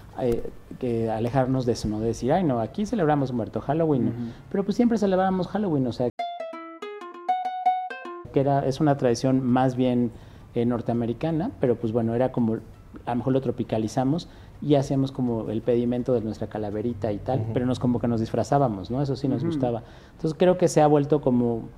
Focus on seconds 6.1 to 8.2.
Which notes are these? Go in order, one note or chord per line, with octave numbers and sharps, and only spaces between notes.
F5
E5
E4
G#4
F4
F4
F#5
F#5
F#5
C5
F4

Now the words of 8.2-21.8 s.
que era, es una tradición más bien eh, norteamericana, pero pues bueno, era como, a lo mejor lo tropicalizamos y hacíamos como el pedimento de nuestra calaverita y tal, pero nos como que nos disfrazábamos, ¿no? Eso sí nos gustaba. Entonces creo que se ha vuelto como